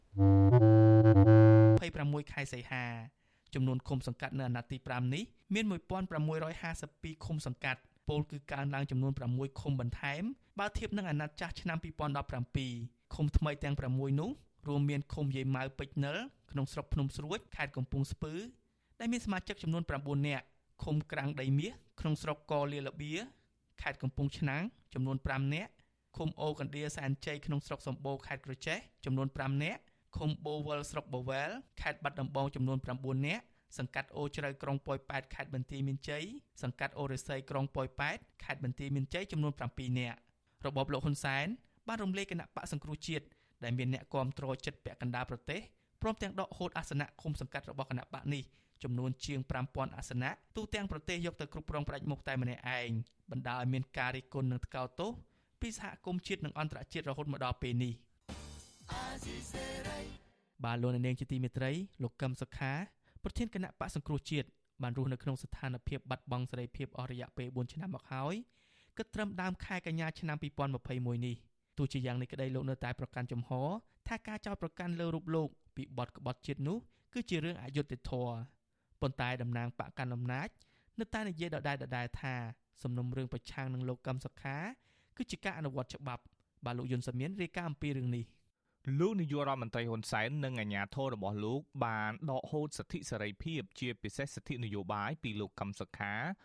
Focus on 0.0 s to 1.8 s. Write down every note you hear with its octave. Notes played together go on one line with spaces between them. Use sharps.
G2
B2
A2
A2
G2
A2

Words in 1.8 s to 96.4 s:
26ខែសីហា ចំនួនឃុំសង្កាត់នៅអាណត្តិទី5នេះ មាន 1652ឃុំសង្កាត់ពលគឺកើនឡើងចំនួន6ឃុំបន្ថែម បើធៀបនឹងអាណត្តិចាស់ឆ្នាំ 2017ឃុំថ្មីទាំង6នោះ រួមមានឃុំយាយម៉ៅពេជ្រនិលក្នុងស្រុកភ្នំស្រួចខេត្តកំពង់ស្ពឺ ដែលមានសមាជិកចំនួន9នាក់ ឃុំក្រាំងដីមាសក្នុងស្រុកកលាលបៀខេត្តកំពង់ឆ្នាំង ចំនួន5នាក់ ឃុំអូកណ្ដៀសែនជ័យក្នុងស្រុកសម្បូរខេត្តក្រចេះចំនួន5នាក់ ឃុំបូវលស្រុកបវែល ខេត្តបាត់ដំបងចំនួន9នាក់ សង្កាត់អូជ្រៅក្រុងប៉ោយប៉ែតខេត្តបន្ទាយមានជ័យ សង្កាត់អូរិស័យក្រុងប៉ោយប៉ែតខេត្តបន្ទាយមានជ័យចំនួន7នាក់ របបលោកហ៊ុនសែនបានរំលាយគណៈបកសង្គ្រោះជាតិដែលមានអ្នកគាំទ្រចិត្តពាក់កណ្ដាលប្រទេសព្រមទាំងដកហូតអាសនៈឃុំសង្កាត់របស់គណៈបកនេះ ចំនួនជាង5000អាសនៈទូទាំងប្រទេសយកទៅគ្រប់គ្រងផ្ដាច់មុខតែម្នាក់ឯង បណ្ដាលឲ្យមានការរិះគន់និងថ្កោលទោសពីសហគមន៍ជាតិនិងអន្តរជាតិរហូតមកដល់ពេលនេះបាទលោកនាងជាទីមេត្រីលោកកឹមសុខាប្រធានគណៈបកសង្គ្រោះជាតិ បានរស់នៅក្នុងស្ថានភាពបាត់បង់សេរីភាពអស់រយៈពេល4ឆ្នាំមកហើយ គិតត្រឹមដើមខែកញ្ញាឆ្នាំ 2021នេះ ទោះជាយ៉ាងនេះក្តីលោកនៅតែប្រកាន់ជំហរថាការចោទប្រកាន់លើរូបលោកពីបទក្បត់ជាតិនោះគឺជារឿងអយុត្តិធម៌ប៉ុន្តែតំណាងបកកណ្ដាលអំណាចនៅតែនិយាយដដែលដដែលថាសំណុំរឿងប្រឆាំងនឹងលោកកឹមសុខាគឺជាការអនុវត្តច្បាប់បាទលោកយុនសាមៀនរាយការណ៍អំពីរឿងនេះលោកនាយករដ្ឋមន្ត្រីហ៊ុនសែននិងអាជ្ញាធររបស់លោក បានដកហូតសិទ្ធិសេរីភាពជាពិសេសសិទ្ធិនយោបាយពីលោកកឹមសុខា